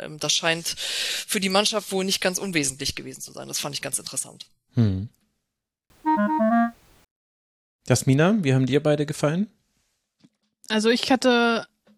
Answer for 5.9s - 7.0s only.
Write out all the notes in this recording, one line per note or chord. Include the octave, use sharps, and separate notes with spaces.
D#4
G#3
D#4
A3
A#3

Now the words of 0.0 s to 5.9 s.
ähm, das scheint für die Mannschaft wohl nicht ganz unwesentlich gewesen zu sein. Das fand ich ganz interessant. Hm.